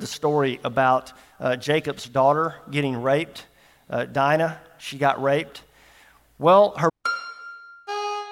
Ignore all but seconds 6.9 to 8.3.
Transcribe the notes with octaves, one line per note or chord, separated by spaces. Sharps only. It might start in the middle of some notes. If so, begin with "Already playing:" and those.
F6
G#4